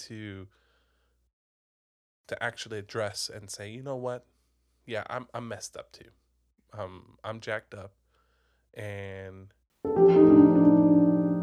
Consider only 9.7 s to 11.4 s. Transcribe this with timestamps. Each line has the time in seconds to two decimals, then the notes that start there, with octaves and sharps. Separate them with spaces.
9.85 A4
9.96 F3 G4
10.16 D#4
10.22 A2
10.30 D4
10.35 D#4
10.49 F3
10.55 D4